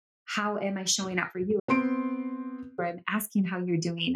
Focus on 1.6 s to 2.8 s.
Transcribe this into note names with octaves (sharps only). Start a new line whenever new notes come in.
B3 C4 C6 D7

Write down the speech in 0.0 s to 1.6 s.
how am i showing up for you?